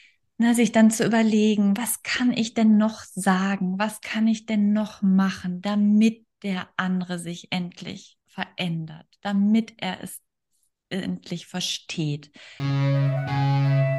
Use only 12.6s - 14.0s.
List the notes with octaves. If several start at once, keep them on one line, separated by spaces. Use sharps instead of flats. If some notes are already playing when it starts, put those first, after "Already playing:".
Already playing: C#3
C#5
D#5
E5
F#5
C#3 G#5
E5